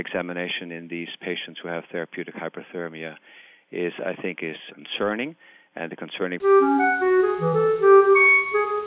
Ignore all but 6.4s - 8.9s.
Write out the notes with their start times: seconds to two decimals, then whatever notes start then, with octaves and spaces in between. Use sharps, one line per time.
6.41 G4
6.61 C#4
6.79 F#5
7.01 F#4
7.22 G#4
7.40 E3
7.54 A4
7.81 G4
8.01 G4
8.15 C#6
8.54 G#4
8.66 G#4